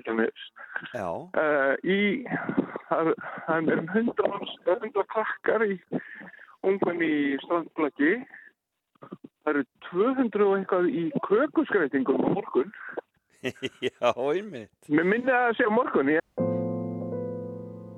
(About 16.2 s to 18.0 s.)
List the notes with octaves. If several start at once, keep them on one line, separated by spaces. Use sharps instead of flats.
A2 F3 B3 C5
C5
B4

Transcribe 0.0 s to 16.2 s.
dæmis. Uh, í það er- það meira um hundra það hundra krakkar í ungum í strandblaki það eru 200 og eitthvað í kökuskreitingum á morgun. Já, einmitt. Mér myndi að sé á morgun, ég